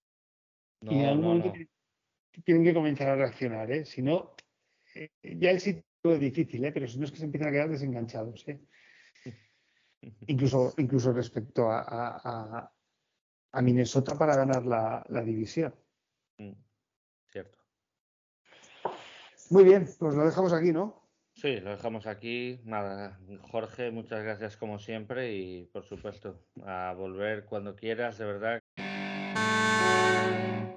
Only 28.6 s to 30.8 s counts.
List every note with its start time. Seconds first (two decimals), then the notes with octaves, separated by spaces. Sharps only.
28.79 G3 B3
29.36 A2 G3 A3
29.80 F#4 C#5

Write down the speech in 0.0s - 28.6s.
No, y en algún momento tienen que comenzar a reaccionar, ¿eh? Si no, eh, ya el sitio es difícil, ¿eh? Pero si no es que se empiezan a quedar desenganchados, ¿eh? incluso, incluso respecto a, a Minnesota para ganar la, división. Mm, cierto. Muy bien, pues lo dejamos aquí, ¿no? Sí, lo dejamos aquí. Nada, Jorge, muchas gracias como siempre y por supuesto a volver cuando quieras, de verdad